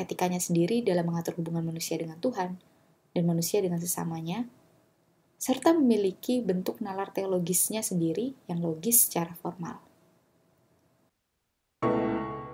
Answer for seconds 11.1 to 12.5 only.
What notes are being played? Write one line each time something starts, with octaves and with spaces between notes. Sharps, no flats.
C#2 B2 A3 E4 C#6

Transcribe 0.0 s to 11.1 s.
etikanya sendiri dalam mengatur hubungan manusia dengan Tuhan dan manusia dengan sesamanya, serta memiliki bentuk nalar teologisnya sendiri yang logis secara formal.